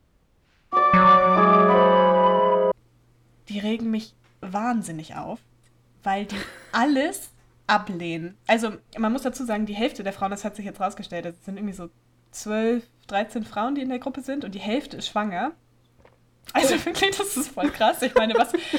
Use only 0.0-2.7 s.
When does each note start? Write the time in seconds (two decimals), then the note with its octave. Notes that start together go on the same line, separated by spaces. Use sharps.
0.73 F#4 D5 D6
0.93 F#3
1.35 G#3 E4 G#4
1.68 C5 E5 F#5 B5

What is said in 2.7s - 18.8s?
die regen mich wahnsinnig auf, weil die alles ablehnen. Also man muss dazu sagen, die Hälfte der Frauen, das hat sich jetzt rausgestellt, das sind irgendwie so 12, 13 Frauen, die in der Gruppe sind und die Hälfte ist schwanger. Also wirklich, das ist voll krass. Ich meine, was.